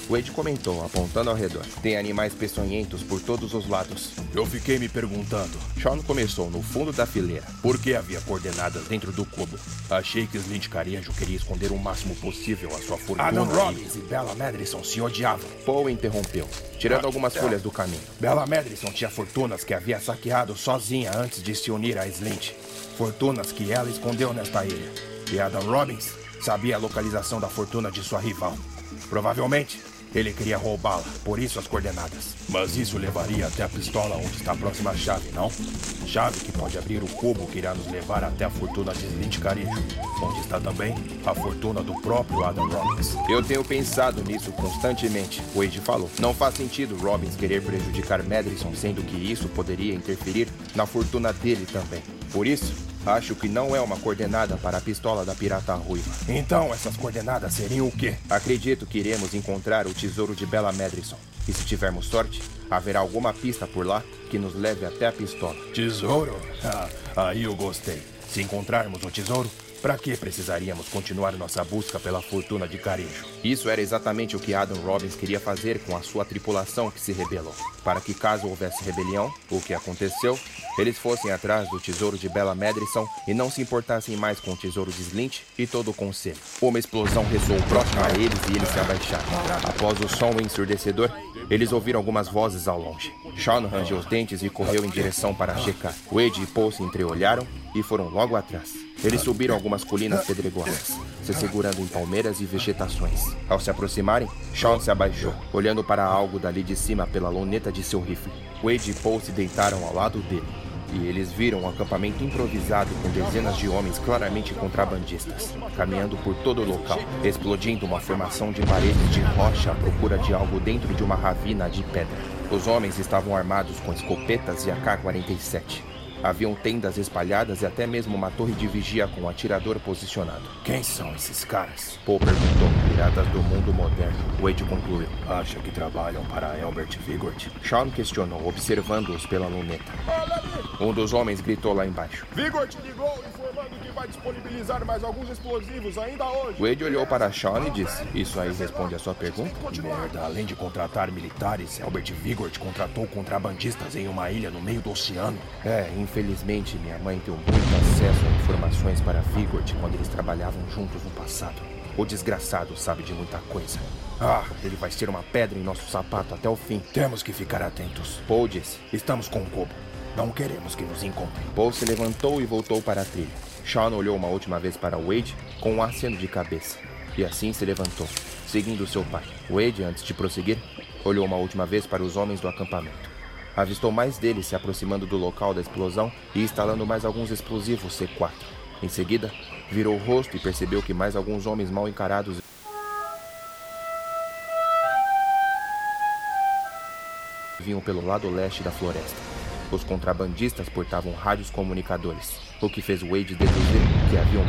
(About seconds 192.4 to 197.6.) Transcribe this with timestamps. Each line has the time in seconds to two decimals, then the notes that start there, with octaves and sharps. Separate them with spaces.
192.65 G#4
193.02 E5
194.46 E5
194.83 G5
195.19 G5
195.55 G#5
195.92 G#5
196.29 G5
196.65 E5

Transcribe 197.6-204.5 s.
vinham pelo lado leste da floresta. Os contrabandistas portavam rádios comunicadores, o que fez Wade deduzir que haviam